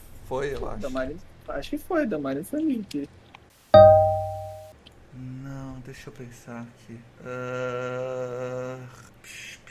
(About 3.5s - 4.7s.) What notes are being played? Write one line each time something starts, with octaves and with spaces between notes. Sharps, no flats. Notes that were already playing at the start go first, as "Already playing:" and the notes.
A#1 G2 D#5 G5